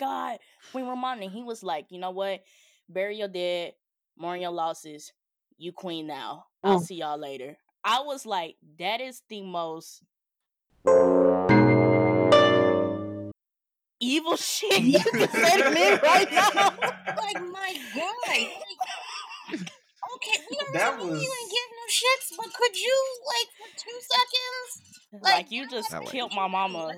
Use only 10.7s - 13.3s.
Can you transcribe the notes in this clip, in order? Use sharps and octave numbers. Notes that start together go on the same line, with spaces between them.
F#2 A4 C5
G#2 B2 C7
D5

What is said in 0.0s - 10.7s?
God, Queen Ramonda," and he was like, "You know what? Bury your dead, mourn your losses. You queen now. I'll Mm. see y'all later." I was like, "That is the most."